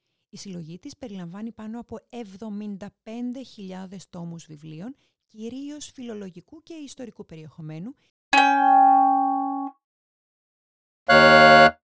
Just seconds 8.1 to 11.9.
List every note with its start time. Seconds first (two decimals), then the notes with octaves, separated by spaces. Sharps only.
8.33 C#4 G5
11.09 D#2 C#5 F5 F#6